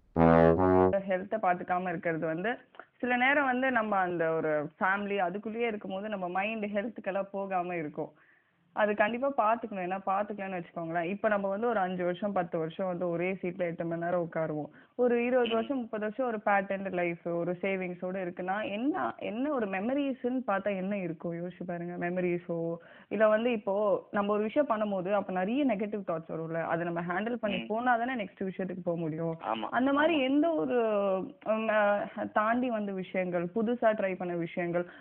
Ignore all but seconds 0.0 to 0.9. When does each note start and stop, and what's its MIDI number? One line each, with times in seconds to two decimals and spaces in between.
0.16 0.48 40
0.56 0.86 42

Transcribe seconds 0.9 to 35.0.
ஹெல்த்தை பார்த்துக்காம இருக்கிறது வந்து சில நேரம் வந்து நம்ம அந்த ஒரு ஃபேமிலி அதுக்குள்ளேயே இருக்கும்போது நம்ம மைண்ட் ஹெல்த்துக்கெல்லாம் போகாம இருக்கும். அது கண்டிப்பா பாத்துக்கணும். ஏன்னா பாத்துக்கலன்னு வச்சுக்கோங்களேன். இப்ப நம்ம வந்து ஒரு அஞ்சு வருஷம் பத்து வருஷம் வந்து ஒரே சீட்ல எட்டு மணி நேரம் உட்காருவோம். ஒரு இருபது வருஷம் முப்பது வருஷம் ஒரு பேட்டர்ன் லைஃப் ஒரு சேவிங்ஸோட இருக்குன்னா என்ன என்ன ஒரு மெமரிஸ்ன்னு பார்த்தா என்ன இருக்கும் யோசிச்சு பாருங்க. மெமரிஸோ இல்ல வந்து இப்போ நம்ம ஒரு விஷயம் பண்ணும்போது அப்ப நிறைய நெகட்டிவ் தாட்ஸ் வரும்ல. அதை நம்ம ஹேண்டில் பண்ணி போனா தானே நெக்ஸ்ட் விஷயத்துக்கு போக முடியும். அந்த மாதிரி எந்த ஒரு தாண்டி வந்த விஷயங்கள் புதுசா ட்ரை பண்ண விஷயங்கள்